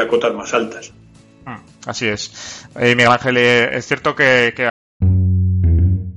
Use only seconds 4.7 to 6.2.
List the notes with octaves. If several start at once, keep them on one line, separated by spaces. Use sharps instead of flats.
F#2
E2
F#2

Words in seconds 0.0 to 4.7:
a cotas más altas. Así es. Eh, Miguel Ángel, eh, es cierto que,